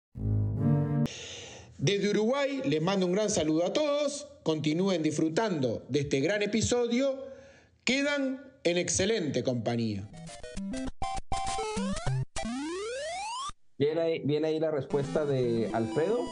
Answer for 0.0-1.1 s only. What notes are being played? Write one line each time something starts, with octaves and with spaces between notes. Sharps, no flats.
G#1
D3 A#3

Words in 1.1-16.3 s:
Desde Uruguay les mando un gran saludo a todos, continúen disfrutando de este gran episodio, quedan en excelente compañía. Viene ahí la respuesta de Alfredo.